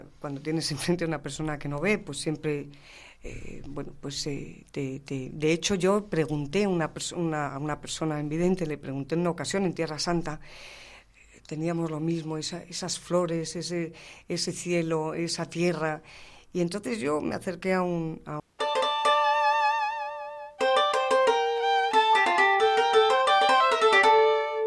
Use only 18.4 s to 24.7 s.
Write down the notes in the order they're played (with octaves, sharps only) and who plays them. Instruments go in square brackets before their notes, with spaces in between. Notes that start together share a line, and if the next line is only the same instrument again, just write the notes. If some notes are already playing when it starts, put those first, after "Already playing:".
[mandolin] D5 [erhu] A5
[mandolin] C5
D5
D5
[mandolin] C5 [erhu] G5
[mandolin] D5
[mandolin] C5 [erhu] G5
[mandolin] C5
[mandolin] A#4 [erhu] G5
[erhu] G5
[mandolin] A4 [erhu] A5
[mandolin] G4
F4
G4
[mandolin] A4 [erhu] G5
[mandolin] A#4
A4
C5
[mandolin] D5 [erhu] G5
[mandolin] D5
C5
[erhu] E5
[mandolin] A#4
A4
[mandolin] G4 [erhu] D5
[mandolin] A4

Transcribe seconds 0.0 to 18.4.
cuando tienes enfrente a una persona que no ve, pues siempre, bueno, pues de hecho yo pregunté a una, una, una persona invidente, le pregunté en una ocasión en Tierra Santa, teníamos lo mismo, esas flores, ese, ese cielo, esa tierra. Y entonces yo me acerqué a, un, a